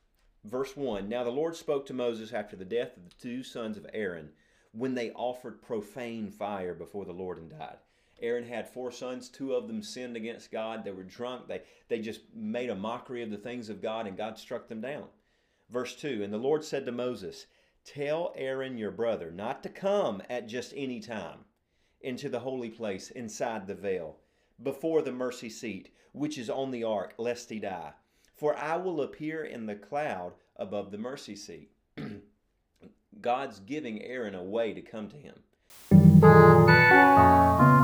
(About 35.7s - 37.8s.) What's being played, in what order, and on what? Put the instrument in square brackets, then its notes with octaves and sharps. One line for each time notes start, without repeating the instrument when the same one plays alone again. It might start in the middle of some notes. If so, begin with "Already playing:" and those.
[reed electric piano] F#2 D#3 E3 [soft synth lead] G3
[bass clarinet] A#2 [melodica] G#3 G#4 [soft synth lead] A4
[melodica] B4 A5 [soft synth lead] C#7
[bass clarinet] C#4 [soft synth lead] F#4
[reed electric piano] F2 A#2 [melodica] A3 [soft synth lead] D#5
[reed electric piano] A#2 C#3 B3 [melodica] F4